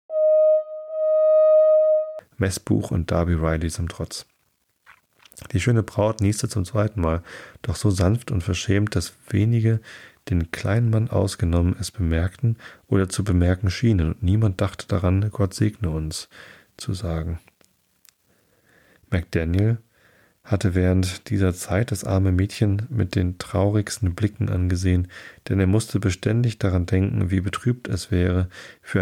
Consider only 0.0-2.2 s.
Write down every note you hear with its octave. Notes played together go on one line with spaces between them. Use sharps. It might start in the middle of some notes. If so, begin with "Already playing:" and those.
D#5
D#5